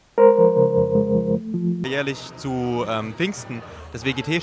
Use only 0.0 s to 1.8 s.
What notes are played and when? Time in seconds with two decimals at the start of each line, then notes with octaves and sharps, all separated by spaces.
0.18 G#3 A#4 C5
0.38 F3
0.57 C#3
0.76 F2
0.95 G#3
1.15 F3
1.34 A3
1.54 F3